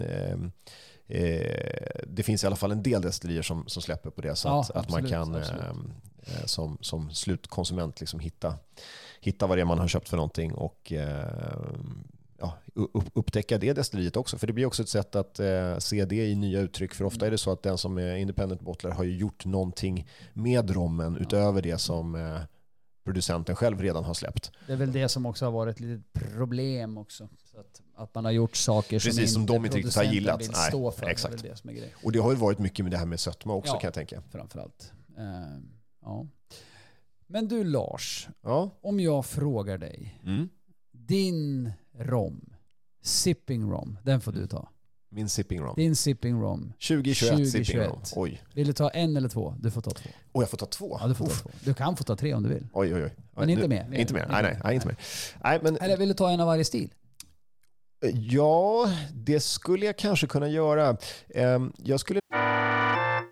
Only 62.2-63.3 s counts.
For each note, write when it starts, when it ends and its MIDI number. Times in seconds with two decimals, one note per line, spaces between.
62.32 62.94 45
62.32 62.94 59
62.32 62.94 62
62.32 62.94 70
62.32 62.94 74
62.32 62.94 78
62.94 63.18 46
62.94 63.18 72
62.94 63.18 81
62.94 63.18 93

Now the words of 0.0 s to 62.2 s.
Eh, det finns i alla fall en del destillerier som, som släpper på det så Ja, att, att man absolut, kan absolut. eh, som, som slutkonsument liksom hitta, hitta vad det är man har köpt för någonting och eh, ja, upp, upptäcka det destilleriet också. För det blir också ett sätt att eh, se det i nya uttryck. För ofta är det så att den som är independent bottler har ju gjort någonting med rommen utöver det som eh, producenten själv redan har släppt. Det är väl det som också har varit ett litet problem också. Så att, att man har gjort saker som, Precis, som inte de inte riktigt har gillat. vill Nej, stå för. exakt. Det det som. Och det har ju varit mycket med det här med sötma också Ja. kan jag tänka. Framförallt. Eh, ja. Men du Lars, Ja. om jag frågar dig. Mm. Din rom, sipping rom, den får Mm. du ta. Min sipping rom. Din sipping rom. 2021 sipping 2021. rom. Oj. Vill du ta en eller två? Du får ta två. Och jag får ta två? Ja, du får Uff. ta två. Du kan få ta tre om du vill. Oj, oj, oj. Men inte nu- mer. Inte mer. Nej, nej, nej, inte mer. Nej, men Eller vill du ta en av varje stil? ja, det skulle jag kanske kunna göra. Ehm, Jag skulle